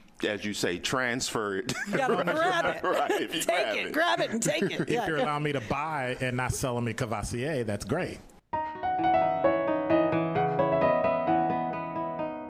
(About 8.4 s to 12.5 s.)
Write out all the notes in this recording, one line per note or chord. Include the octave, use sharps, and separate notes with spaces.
D#4 A#5
F#4
F#5
E3
F#5
E5
D#4
E3 C#5
D#4
E3 D#5
E3
C#3 F#5
E4 C#5
E5
B3 D#5
B3 E5
E3 F#5
B3
B3
E4
D#4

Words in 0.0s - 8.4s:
as you say, transfer it. You gotta grab it. right, if you take grab it, it. grab it, and take it. If Yeah, you're yeah. allowing me to buy and not selling me Courvoisier, that's great.